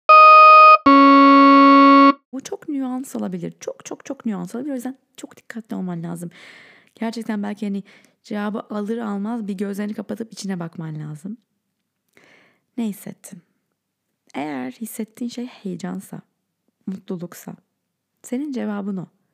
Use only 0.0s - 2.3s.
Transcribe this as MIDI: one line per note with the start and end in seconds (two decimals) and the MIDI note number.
0.09 0.75 75
0.86 2.10 61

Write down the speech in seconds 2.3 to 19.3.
Bu çok nüans olabilir. Çok çok çok nüans olabilir. O yüzden çok dikkatli olman lazım. Gerçekten belki hani cevabı alır almaz bir gözlerini kapatıp içine bakman lazım. Ne hissettin? Eğer hissettiğin şey heyecansa, mutluluksa, senin cevabın o.